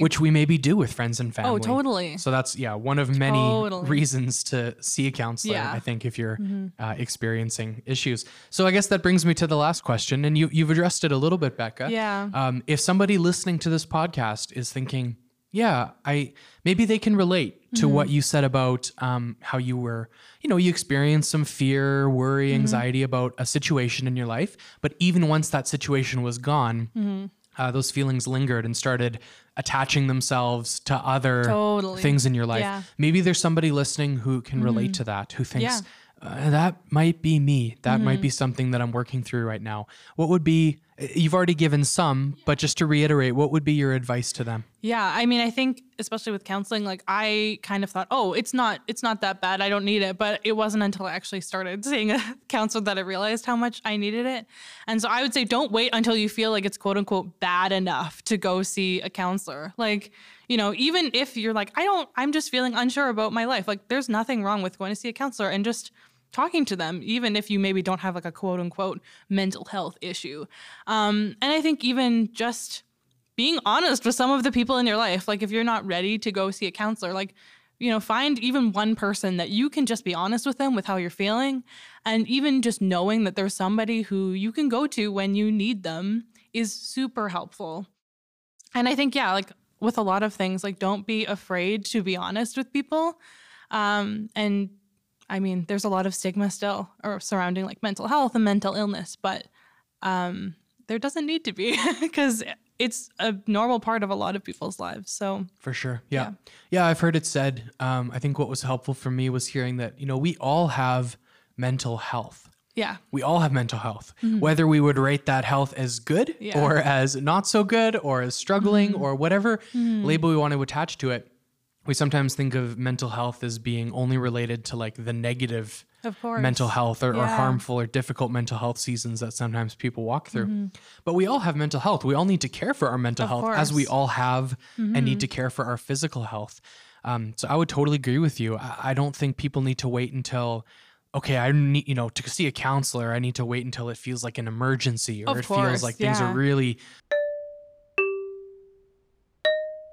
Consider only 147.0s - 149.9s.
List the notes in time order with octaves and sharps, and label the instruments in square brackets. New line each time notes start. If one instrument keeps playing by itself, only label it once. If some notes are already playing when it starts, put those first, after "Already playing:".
[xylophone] D5
G4
D#5